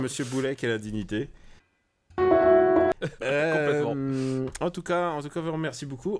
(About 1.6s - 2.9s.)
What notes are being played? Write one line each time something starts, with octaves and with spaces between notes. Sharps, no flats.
F#4
E4
F#4
E4